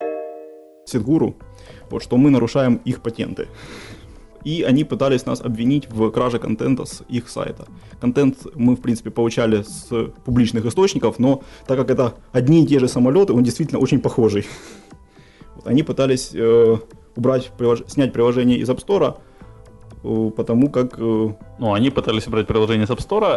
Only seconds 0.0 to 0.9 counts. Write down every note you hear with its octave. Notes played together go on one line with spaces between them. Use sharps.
D#4 G4 A#4 D5 D#5 F5